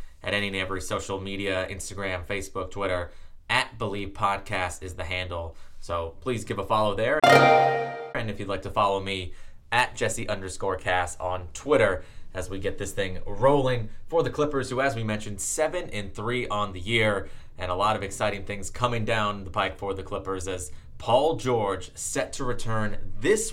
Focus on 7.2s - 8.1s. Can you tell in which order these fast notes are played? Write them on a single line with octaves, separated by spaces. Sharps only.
F5 D5 D#5 A#4 G5